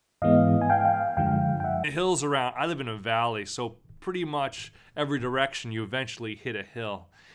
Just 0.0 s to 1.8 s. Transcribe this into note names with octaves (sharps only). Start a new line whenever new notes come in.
G#2 E3 G#3 B3 D#5 F5
G#5
F5 G5
F5 G5
F#2 D3 F3 G#3 F5 G5
G5
E5 F#5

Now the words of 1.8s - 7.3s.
the hills around, I live in a valley, so pretty much every direction you eventually hit a hill.